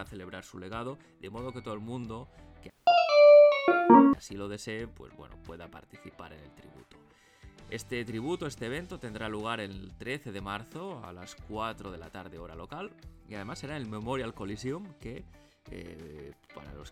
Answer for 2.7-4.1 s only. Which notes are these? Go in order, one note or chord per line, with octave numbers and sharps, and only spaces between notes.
F5
E5
D5
C#5
F4
A#3
C#4